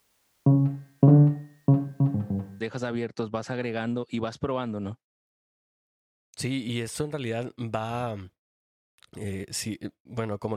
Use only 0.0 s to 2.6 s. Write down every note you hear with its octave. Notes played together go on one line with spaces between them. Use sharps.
C#3
C#3
D3
C#3
C#3
G#2
G2